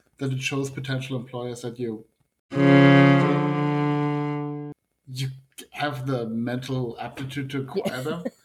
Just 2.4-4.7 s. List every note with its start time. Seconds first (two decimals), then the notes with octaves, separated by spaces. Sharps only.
2.54 C#3 F3
3.28 D3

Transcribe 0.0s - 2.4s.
that it shows potential employers that you